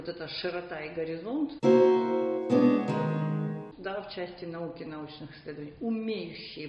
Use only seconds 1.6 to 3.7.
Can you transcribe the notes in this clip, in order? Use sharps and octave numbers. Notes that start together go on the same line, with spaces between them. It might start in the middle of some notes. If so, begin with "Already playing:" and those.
A#3 E4 F#4 C5
G#3 B3 C#4 D4
D#3 G#3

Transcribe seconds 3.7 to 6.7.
да, в части науки, научных исследований, умеющие